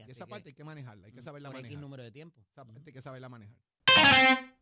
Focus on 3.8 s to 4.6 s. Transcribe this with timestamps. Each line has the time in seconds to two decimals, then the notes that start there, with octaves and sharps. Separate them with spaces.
3.89 C5
3.97 D#4
4.04 C#4
4.12 C4